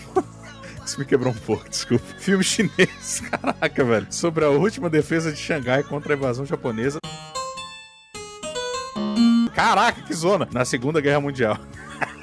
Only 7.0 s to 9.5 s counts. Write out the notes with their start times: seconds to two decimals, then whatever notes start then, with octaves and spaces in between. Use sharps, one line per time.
7.04 D#3
7.35 C5
7.57 A5
8.15 G#4
8.43 D#4
8.55 B4
8.74 C5
8.96 C#2
9.16 A#3